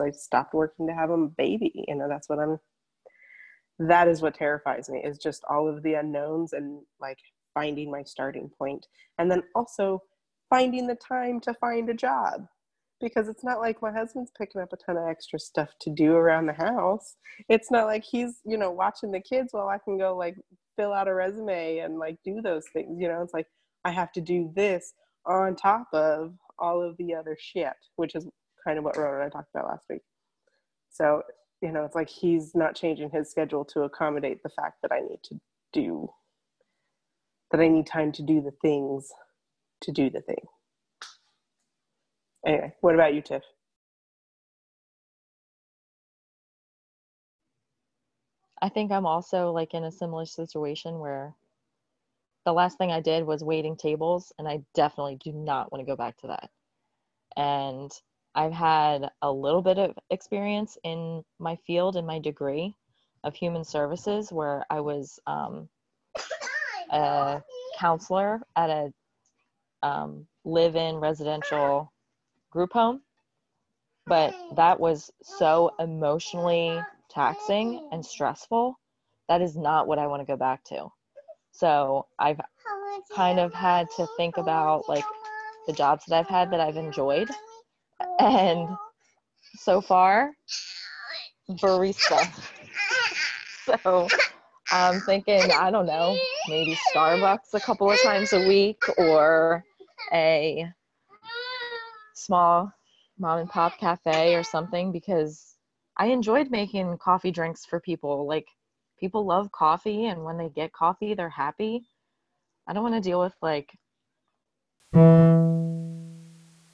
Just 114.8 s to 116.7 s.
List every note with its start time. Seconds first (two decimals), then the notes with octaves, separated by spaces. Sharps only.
114.95 E3